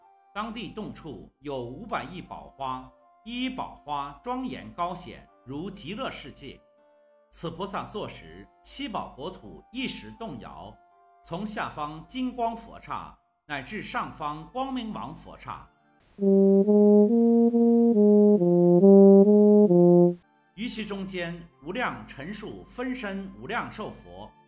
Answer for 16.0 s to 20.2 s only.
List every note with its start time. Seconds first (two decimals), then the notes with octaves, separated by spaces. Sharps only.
16.21 G3
16.65 G#3
17.09 A#3
17.51 A#3
17.95 G#3
18.38 F3
18.81 G3
19.25 G#3
19.68 F3